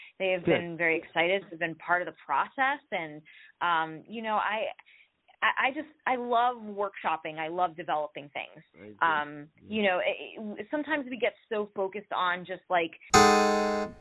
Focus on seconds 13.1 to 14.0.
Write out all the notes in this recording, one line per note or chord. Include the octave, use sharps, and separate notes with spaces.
G#3 D#4 G#4 A4 F#5 G5